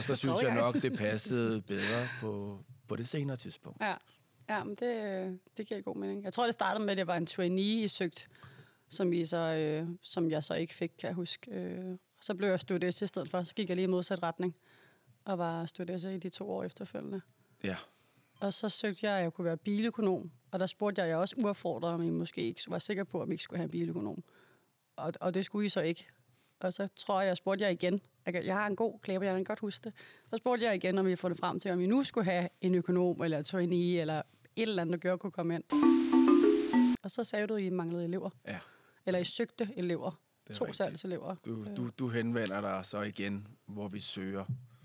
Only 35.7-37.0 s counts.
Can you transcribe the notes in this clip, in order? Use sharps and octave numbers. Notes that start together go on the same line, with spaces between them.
D4
C4 E4
C4 E4
D4 F4
E4 G#4
B3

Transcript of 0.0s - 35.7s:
Og så synes jeg nok, det passede bedre på, på det senere tidspunkt. Ja. Ja, men det, det giver god mening. Jeg tror, det startede med, at det var en trainee, I søgt, som, I så, øh, som jeg så ikke fik, kan jeg huske. Øh, så blev jeg studies i stedet for, så gik jeg lige i modsat retning, og var studies i de to år efterfølgende. Ja. Og så søgte jeg, at jeg kunne være biløkonom, og der spurgte jeg, jeg også uaffordret, om I måske ikke var sikker på, at vi ikke skulle have en biløkonom. og, og det skulle I så ikke. Og så tror jeg, jeg spurgte jer igen. Jeg har en god klæber, jeg kan godt huske det. Så spurgte jeg igen, om vi får det frem til, om vi nu skulle have en økonom, eller trainee, eller et eller andet, der gjorde, kunne komme ind.